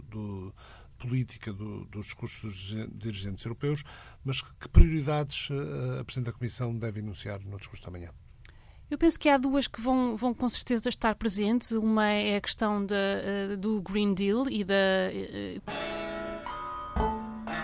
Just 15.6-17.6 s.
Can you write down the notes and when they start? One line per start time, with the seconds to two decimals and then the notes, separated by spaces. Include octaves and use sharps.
15.68 A#2 D3 G#3 C#4 E4
16.46 B5 C6 D#6
16.96 A3 B3 A4
17.47 A2 D#3 F4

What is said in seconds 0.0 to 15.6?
do, política do, dos discursos dos dirigentes europeus, mas que prioridades eh, a Presidente da Comissão deve enunciar no discurso da manhã? Eu penso que há duas que vão, vão com certeza estar presentes. Uma é a questão de, uh, do Green Deal e da, uh,